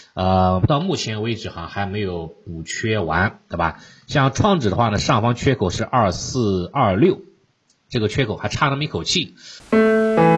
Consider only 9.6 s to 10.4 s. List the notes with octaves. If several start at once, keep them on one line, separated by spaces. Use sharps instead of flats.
A3
E3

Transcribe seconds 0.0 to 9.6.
呃，到目前为止哈还没有补缺完，对吧？像创指的话呢，上方缺口是二四二六，这个缺口还差那么一口气。